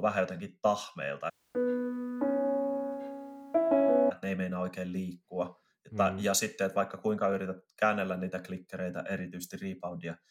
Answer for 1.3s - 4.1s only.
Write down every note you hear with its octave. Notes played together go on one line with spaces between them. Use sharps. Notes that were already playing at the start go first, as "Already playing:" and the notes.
B3
C#4
E4
C#4
B3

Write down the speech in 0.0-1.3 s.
vähän jotenkin tahmeilta,